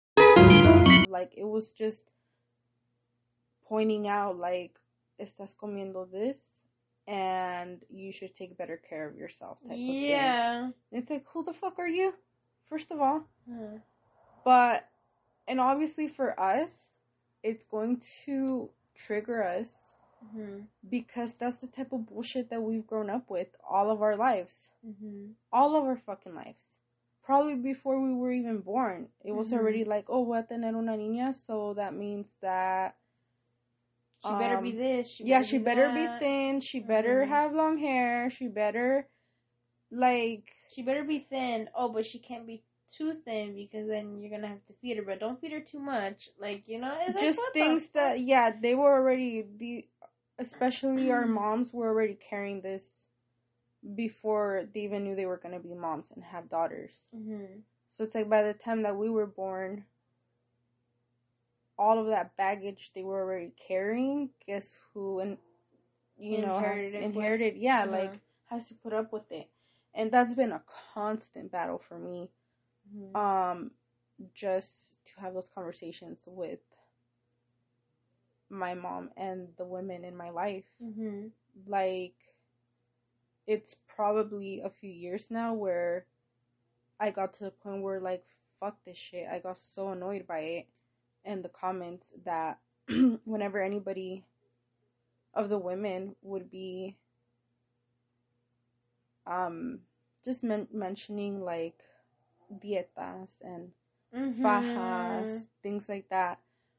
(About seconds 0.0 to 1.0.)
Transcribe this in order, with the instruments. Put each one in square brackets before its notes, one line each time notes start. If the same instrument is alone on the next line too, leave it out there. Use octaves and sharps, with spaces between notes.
[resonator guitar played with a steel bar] G#4 B4 [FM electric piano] A#5 B6
[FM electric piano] D2 G#2 F#3 [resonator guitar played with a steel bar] F4
[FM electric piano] A2 D3 [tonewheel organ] G3
[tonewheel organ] F#2 [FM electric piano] D#4 E4
[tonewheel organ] F#3 C4 [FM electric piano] C#6 B6